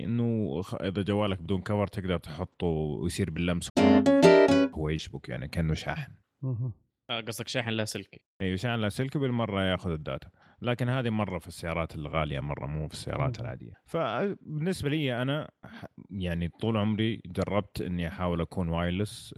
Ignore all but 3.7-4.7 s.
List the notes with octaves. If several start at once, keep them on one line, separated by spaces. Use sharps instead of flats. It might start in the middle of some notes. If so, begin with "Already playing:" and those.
F#2 A2 G#3 A#3 C4 D4
C#4
D4 E4 G4 A#4 D#5
C#4 B4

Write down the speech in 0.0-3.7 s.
إنه إذا جوالك بدون cover تقدر تحطه ويصير باللمس